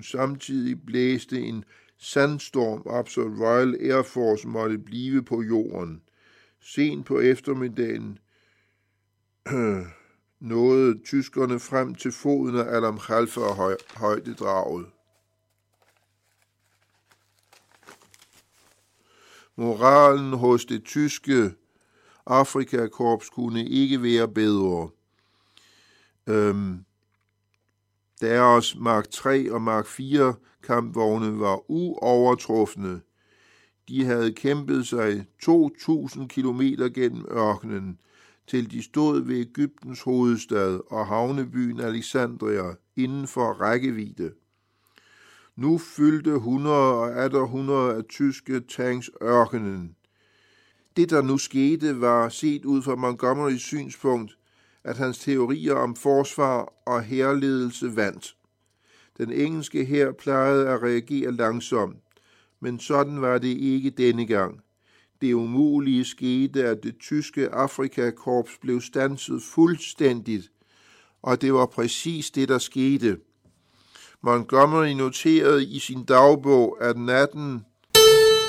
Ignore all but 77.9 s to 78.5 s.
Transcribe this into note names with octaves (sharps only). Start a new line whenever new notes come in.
A4